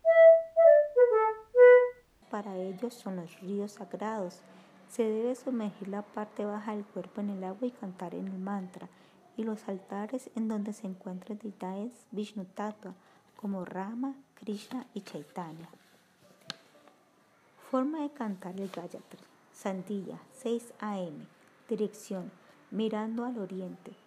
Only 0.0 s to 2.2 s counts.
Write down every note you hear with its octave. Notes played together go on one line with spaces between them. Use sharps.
E5
E5
D5
B4
A4
B4